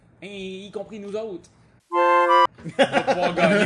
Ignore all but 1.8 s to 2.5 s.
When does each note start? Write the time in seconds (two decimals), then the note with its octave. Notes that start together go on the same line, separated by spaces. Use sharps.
1.92 F4 C5 A5 C6
2.27 B5 D6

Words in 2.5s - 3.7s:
va pouvoir gagner.